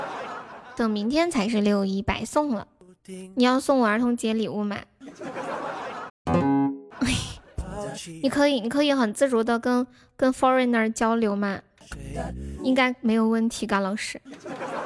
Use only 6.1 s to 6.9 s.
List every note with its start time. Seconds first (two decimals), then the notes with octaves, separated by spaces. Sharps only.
6.27 E2
6.34 F3
6.41 C#3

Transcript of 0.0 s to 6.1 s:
等明天才是六一，白送了。你要送我儿童节礼物吗？